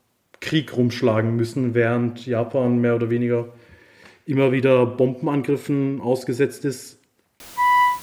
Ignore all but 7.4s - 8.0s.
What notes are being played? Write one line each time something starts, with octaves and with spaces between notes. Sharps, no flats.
B5